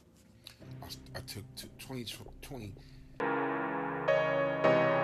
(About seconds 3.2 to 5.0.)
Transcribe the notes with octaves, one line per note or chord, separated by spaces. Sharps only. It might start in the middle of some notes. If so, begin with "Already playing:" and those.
Already playing: C#2 C#3 E3 A#4
C#5 D#5
C#2 C3 E3 C#5 D#5